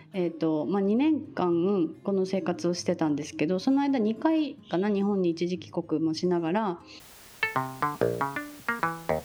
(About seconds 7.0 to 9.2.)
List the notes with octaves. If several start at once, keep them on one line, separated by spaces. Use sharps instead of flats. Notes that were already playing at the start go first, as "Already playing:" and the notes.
A4
C3
D3
A#1
C#3
D4
A#3
E3
D#2